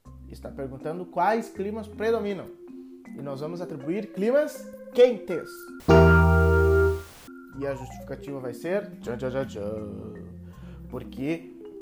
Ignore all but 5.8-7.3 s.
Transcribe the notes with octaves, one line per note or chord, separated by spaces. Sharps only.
E2 E4 G4 A#4 D6 F6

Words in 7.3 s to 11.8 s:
E a justificativa vai ser tchan, tchan, tchan, porque